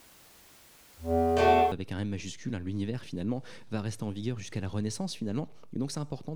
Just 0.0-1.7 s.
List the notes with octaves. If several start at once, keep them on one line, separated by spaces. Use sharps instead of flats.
E2
A3 D4 F#4